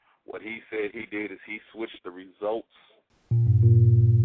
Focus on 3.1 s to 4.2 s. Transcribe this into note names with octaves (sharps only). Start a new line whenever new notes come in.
A#2
G2
A#2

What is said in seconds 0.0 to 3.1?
what he said he did is he switched the results